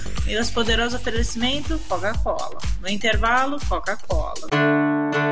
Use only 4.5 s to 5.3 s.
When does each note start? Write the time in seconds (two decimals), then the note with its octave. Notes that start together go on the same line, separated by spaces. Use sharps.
4.52 D3 A3 D4
5.12 D3 A3 D4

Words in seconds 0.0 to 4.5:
e As Poderosas oferecimento, Coca-Cola. No intervalo, Coca-Cola.